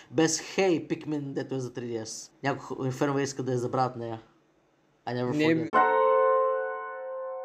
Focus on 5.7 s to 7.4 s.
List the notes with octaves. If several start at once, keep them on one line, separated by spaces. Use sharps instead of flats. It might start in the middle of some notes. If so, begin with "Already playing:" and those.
A4 C5 F#5 A#5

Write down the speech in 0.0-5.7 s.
Без Hey Pikmin, дето е за 3DS. Някои фенове искат да я забравят нея. Не, е,